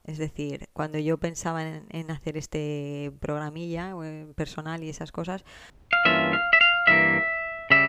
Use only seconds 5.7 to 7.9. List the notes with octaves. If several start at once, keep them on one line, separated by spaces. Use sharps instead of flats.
F5
G2 E3 A#3 C#4 F4 E5
F5
E5
F5
G2 E3 A#3 E5
C#3 G3 E5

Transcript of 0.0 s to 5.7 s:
Es decir, cuando yo pensaba en, en hacer este programilla personal y esas cosas,